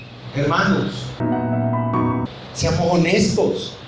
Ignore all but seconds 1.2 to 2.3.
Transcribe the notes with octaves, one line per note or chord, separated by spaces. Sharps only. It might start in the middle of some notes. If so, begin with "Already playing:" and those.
Already playing: A#2 F#3 B3 D#4 E5
F#5
E5
B5
A#2 F#3 B3 D#4 C#6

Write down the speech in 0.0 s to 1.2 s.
hermanos,